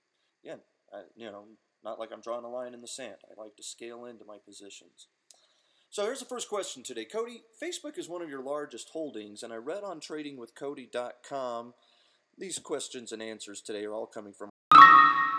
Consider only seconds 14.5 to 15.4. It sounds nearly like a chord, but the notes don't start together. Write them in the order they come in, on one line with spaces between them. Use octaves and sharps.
D#6 E6 C#6 A#6